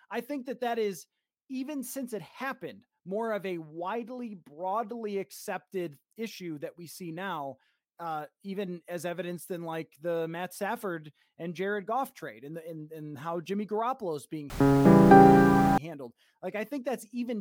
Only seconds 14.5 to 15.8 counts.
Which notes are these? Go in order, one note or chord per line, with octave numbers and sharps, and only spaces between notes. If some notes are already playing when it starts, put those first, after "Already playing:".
C#3
E3 G3
C#3 G4 G5